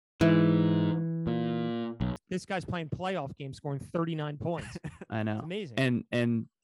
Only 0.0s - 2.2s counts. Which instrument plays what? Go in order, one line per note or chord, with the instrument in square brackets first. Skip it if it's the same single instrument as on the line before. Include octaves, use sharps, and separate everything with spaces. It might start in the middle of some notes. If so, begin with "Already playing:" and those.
[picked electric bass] G#2 [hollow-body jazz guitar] E3
[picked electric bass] A#2
B1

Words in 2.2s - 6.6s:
This guy's playing playoff games, scoring 39 points. I know. amazing. and and